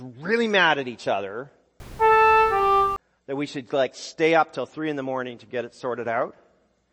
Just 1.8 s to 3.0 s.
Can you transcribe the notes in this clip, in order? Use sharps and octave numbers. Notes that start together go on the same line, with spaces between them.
A4
G4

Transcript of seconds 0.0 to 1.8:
really mad at each other